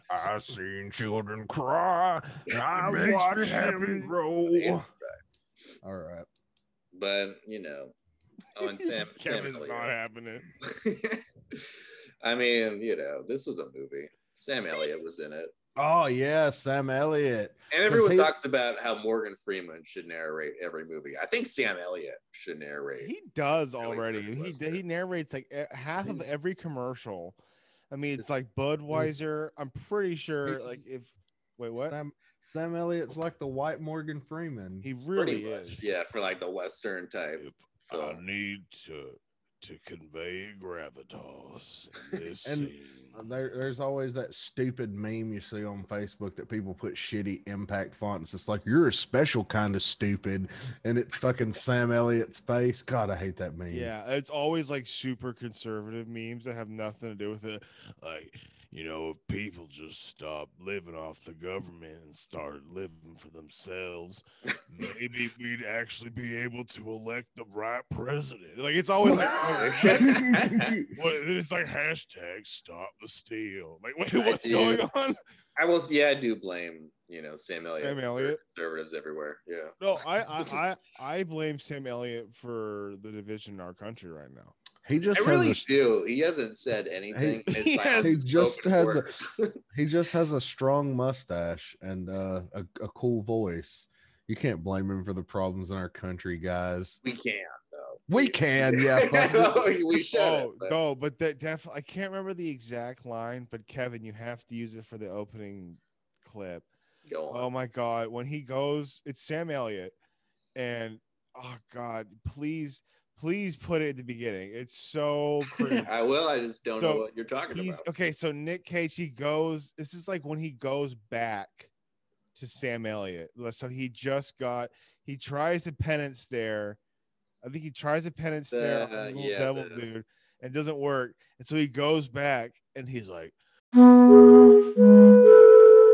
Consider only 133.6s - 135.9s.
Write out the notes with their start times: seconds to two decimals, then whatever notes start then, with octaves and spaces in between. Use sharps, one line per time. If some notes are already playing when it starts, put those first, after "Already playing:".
133.74 B3
134.09 G#4
134.77 G#3 B4
135.24 A4